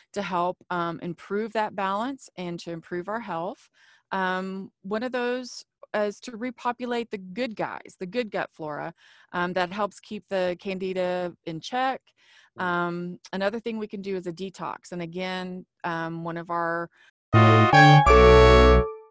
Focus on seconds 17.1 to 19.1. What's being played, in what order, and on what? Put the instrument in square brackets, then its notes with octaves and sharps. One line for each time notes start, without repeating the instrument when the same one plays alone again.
[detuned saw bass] A2 [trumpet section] F4 F#4 D#5
[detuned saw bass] D3 [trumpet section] C#5 G5 [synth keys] G#5 G#6
[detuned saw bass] B1 [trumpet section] F#4 C#5 E5 [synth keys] A4 D6